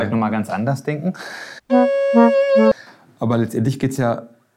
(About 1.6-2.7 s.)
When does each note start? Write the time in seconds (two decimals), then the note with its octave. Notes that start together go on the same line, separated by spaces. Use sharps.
1.70 B3 C#5
2.14 A#3
2.55 A3